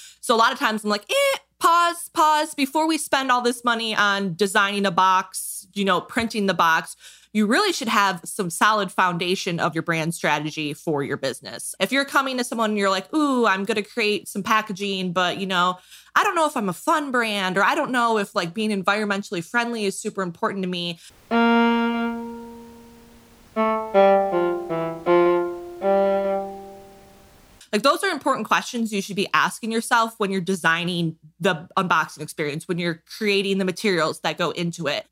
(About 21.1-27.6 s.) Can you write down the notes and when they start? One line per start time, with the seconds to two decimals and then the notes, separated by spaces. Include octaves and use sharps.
21.31 A#3
23.57 A3
23.94 G3
24.32 F3
24.70 E3
25.06 F3
25.82 G3